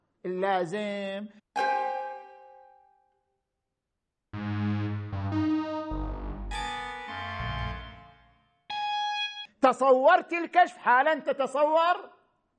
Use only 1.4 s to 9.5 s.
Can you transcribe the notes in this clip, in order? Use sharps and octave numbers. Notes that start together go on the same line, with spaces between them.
G4 C5 G5 G#5
G#2
G2
D#4
G1
B3 A#4 B4 G#5 A5 D6
F#2 A3 F5 C6 C#6
A#1 D3
G#5